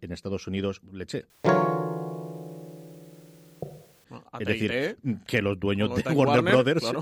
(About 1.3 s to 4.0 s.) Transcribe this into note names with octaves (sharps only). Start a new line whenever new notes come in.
D3 E3 F#3 F4 A#4 C#5